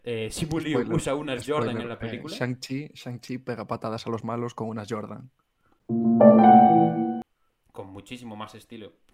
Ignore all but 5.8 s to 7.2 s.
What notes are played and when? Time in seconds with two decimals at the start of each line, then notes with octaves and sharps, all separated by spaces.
5.89 A#2
6.04 A#2
6.20 A3 D5
6.36 A#2 G5
6.43 F#5
6.52 A#2
6.68 E3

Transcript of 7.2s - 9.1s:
Con muchísimo más estilo.